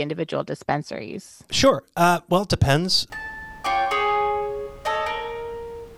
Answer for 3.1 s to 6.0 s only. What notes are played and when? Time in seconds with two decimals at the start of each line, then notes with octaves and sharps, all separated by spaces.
3.12 A5
3.64 F4 C#5 G5 D6
3.91 G#4 C#5
4.85 A4 C#5 D#5
5.06 A#4